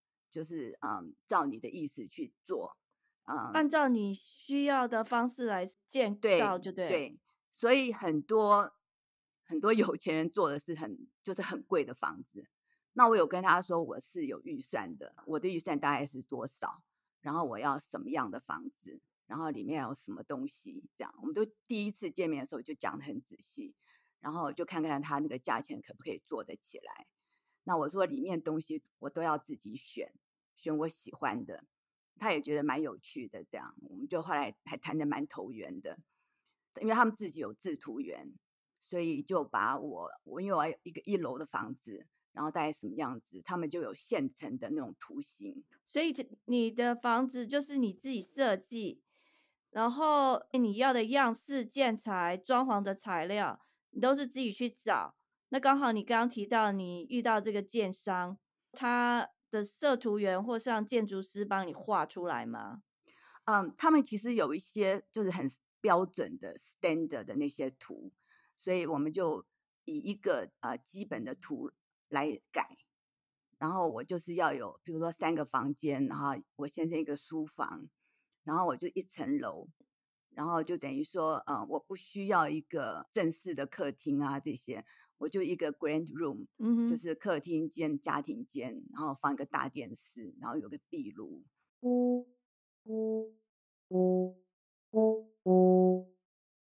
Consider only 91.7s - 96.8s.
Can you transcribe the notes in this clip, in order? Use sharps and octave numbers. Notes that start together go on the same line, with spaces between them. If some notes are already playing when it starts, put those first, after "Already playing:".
B3
A3
F#3
A3
F#3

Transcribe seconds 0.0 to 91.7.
就是嗯照你的意思去做，嗯，按照你需要的方式来建造就对。对，所以很多很多有钱人做的是很就是很贵的房子。那我有跟他说我是有预算的，我的预算大概是多少？然后我要什么样的房子？然后里面有什么东西？这样，我们都第一次见面的时候就讲的很仔细，然后就看看他那个价钱可不可以做得起来。那我说里面东西我都要自己选，选我喜欢的。他也觉得蛮有趣的，这样我们就后来还谈的蛮投缘的，因为他们自己有制图员，所以就把我我因为我要一个一楼的房子。然后大概什么样子，他们就有现成的那种图形。所以你的房子就是你自己设计，然后你要的样式、建材、装潢的材料，你都是自己去找。那刚好你刚刚提到你遇到这个建商，他的设图员或像建筑师帮你画出来吗？嗯，他们其实有一些就是很 标准的 standard 的那些图，所以我们就以一个呃基本的图。来改，然后我就是要有，比如说三个房间，然后我先生一个书房，然后我就一层楼，然后就等于说，呃，我不需要一个正式的客厅啊，这些，我就一个 grand room，嗯就是客厅间家庭间，然后放一个大电视，然后有个壁炉，